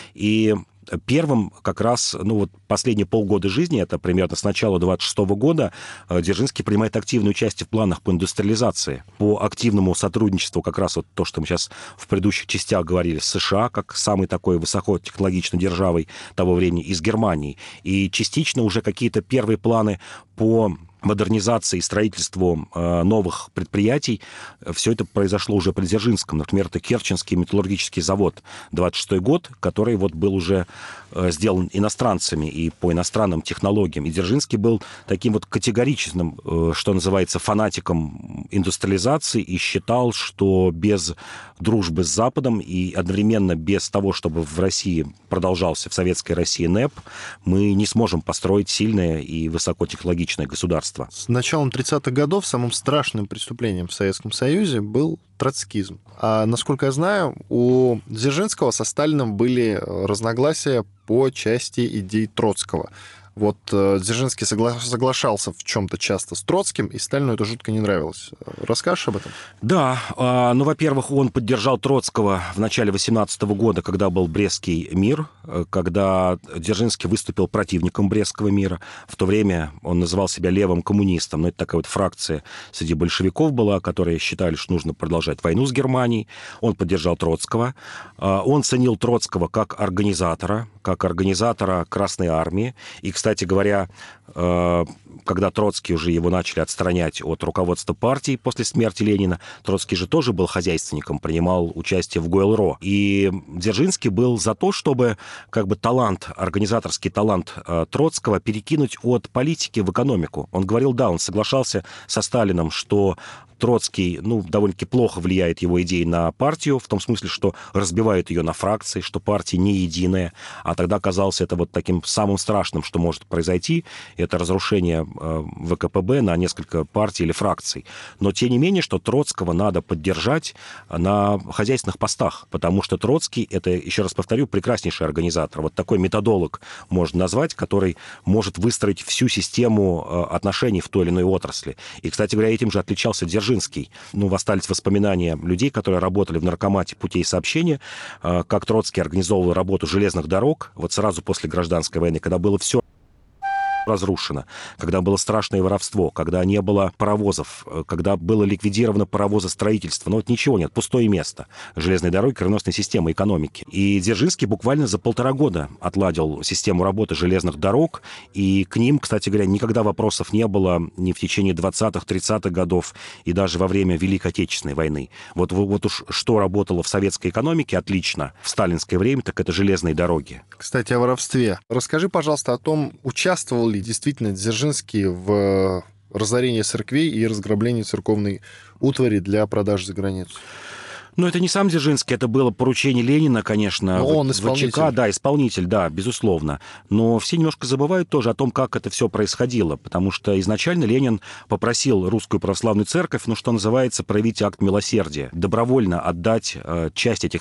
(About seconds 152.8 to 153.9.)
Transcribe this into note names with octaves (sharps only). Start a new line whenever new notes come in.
G5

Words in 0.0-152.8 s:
И Первым как раз, ну вот последние полгода жизни, это примерно с начала 26 года, э, Дзержинский принимает активное участие в планах по индустриализации, по активному сотрудничеству, как раз вот то, что мы сейчас в предыдущих частях говорили, с США, как самой такой высокотехнологичной державой того времени, и с Германией. И частично уже какие-то первые планы по модернизации и строительству э, новых предприятий, все это произошло уже при Дзержинском. Например, это Керченский металлургический завод, 26 год, который вот был уже э, сделан иностранцами и по иностранным технологиям. И Дзержинский был таким вот категоричным, э, что называется, фанатиком индустриализации и считал, что без дружбы с Западом и одновременно без того, чтобы в России продолжался, в Советской России НЭП, мы не сможем построить сильное и высокотехнологичное государство. С началом 30-х годов самым страшным преступлением в Советском Союзе был троцкизм. А насколько я знаю, у Дзержинского со Сталином были разногласия по части идей Троцкого. Вот э, Дзержинский согла- соглашался в чем-то часто с Троцким, и Сталину это жутко не нравилось. Расскажешь об этом? Да, э, ну, во-первых, он поддержал Троцкого в начале 18 года, когда был Брестский мир, э, когда Дзержинский выступил противником Брестского мира. В то время он называл себя левым коммунистом, но это такая вот фракция среди большевиков была, которые считали, что нужно продолжать войну с Германией. Он поддержал Троцкого. Э, он ценил Троцкого как организатора, как организатора Красной Армии. И, кстати говоря, когда Троцкий уже его начали отстранять от руководства партии после смерти Ленина, Троцкий же тоже был хозяйственником, принимал участие в ГОЛРО. И Дзержинский был за то, чтобы как бы талант, организаторский талант э, Троцкого перекинуть от политики в экономику. Он говорил, да, он соглашался со Сталином, что Троцкий, ну, довольно-таки плохо влияет его идеи на партию, в том смысле, что разбивает ее на фракции, что партия не единая, а тогда казалось это вот таким самым страшным, что может произойти, это разрушение э, ВКПБ на несколько партий или фракций. Но, тем не менее, что Троцкого надо поддержать на хозяйственных постах, потому что Троцкий, это, еще раз повторю, прекраснейший организатор. Вот такой методолог можно назвать, который может выстроить всю систему э, отношений в той или иной отрасли. И, кстати говоря, этим же отличался Дзержинский. Ну, остались воспоминания людей, которые работали в наркомате путей сообщения, а, как Троцкий организовывал работу железных дорог вот сразу после гражданской войны, когда было все